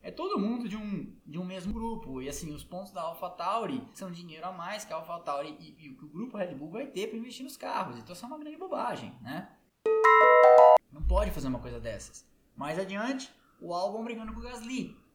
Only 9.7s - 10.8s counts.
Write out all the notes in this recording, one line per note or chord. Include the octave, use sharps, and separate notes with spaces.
A4
B5 C6 E6 A#6 C7
B4 D#5
D#5 F#5 G5
F5 A5 B5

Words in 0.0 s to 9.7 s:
É todo mundo de um, de um mesmo grupo. E assim, os pontos da AlphaTauri são dinheiro a mais que a AlphaTauri e, e o que o grupo Red Bull vai ter para investir nos carros. Então isso é uma grande bobagem, né?